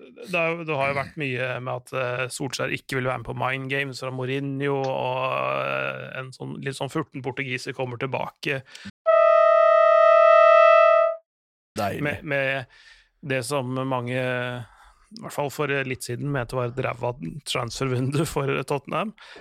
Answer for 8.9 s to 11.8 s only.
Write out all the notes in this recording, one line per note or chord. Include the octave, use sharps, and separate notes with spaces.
D#5 E5